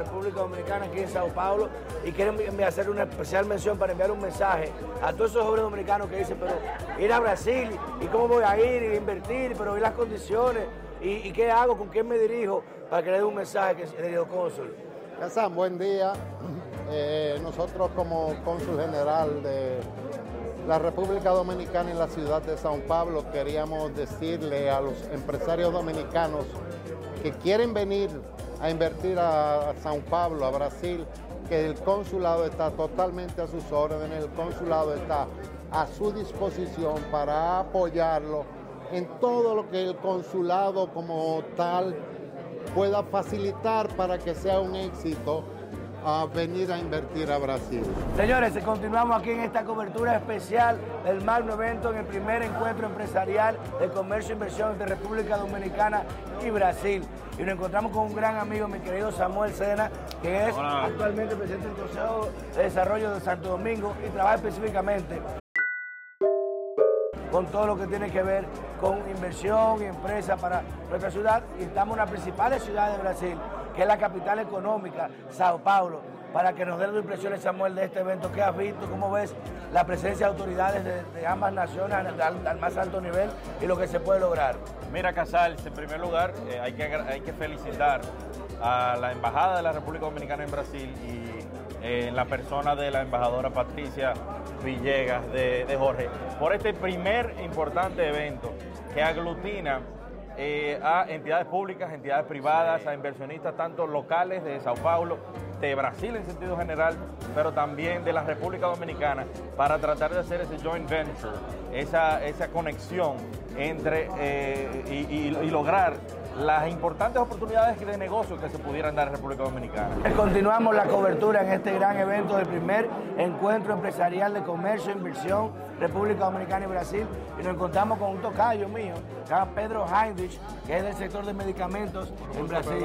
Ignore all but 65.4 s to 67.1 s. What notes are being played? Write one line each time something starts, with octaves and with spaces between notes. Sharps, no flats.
F#6 B6
G4 D#5 E5
G#4 A4 C5 C#5 D#5